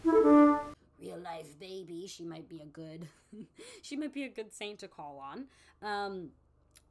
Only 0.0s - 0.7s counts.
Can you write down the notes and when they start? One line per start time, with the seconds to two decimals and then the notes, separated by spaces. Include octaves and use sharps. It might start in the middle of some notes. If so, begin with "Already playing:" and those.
0.05 E4
0.14 A4
0.22 D4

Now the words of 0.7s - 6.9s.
real life baby, she might be a good she might be a good saint to call on. Um,